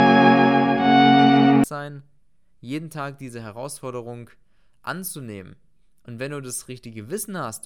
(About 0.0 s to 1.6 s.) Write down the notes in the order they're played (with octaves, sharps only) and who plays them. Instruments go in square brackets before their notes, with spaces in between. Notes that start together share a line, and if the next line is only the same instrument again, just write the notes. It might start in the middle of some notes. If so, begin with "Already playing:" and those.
Already playing: [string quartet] C#3 F#3 A#3 G#5
C#3 A#3 F#5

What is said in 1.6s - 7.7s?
sein, jeden Tag diese Herausforderung anzunehmen. Und wenn du das richtige Wissen hast